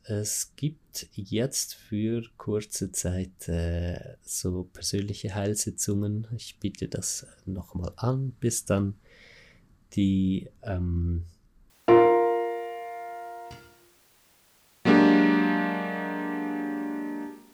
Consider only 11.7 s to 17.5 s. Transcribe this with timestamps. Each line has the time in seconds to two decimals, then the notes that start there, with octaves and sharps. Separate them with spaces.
11.88 F4 A#4
14.85 F#3 G#3 A#3 D4 G4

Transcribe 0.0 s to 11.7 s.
Es gibt jetzt für kurze Zeit äh, so persönliche Heilsitzungen. Ich biete das nochmal an, bis dann die ähm,